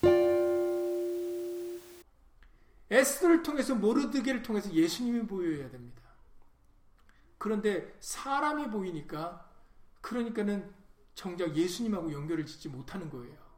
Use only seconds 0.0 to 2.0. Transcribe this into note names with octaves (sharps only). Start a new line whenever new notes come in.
F4 D5 G5